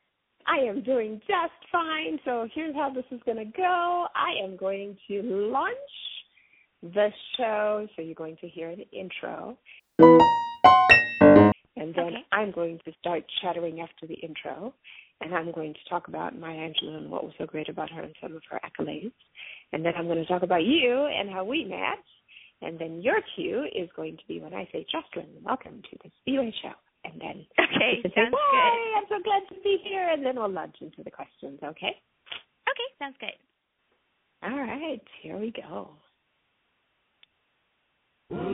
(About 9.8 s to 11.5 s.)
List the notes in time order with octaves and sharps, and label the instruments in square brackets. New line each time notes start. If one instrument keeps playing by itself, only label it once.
[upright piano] E3 B3 B5
A#5
F#5 C6
A#6 E7
G1
G#2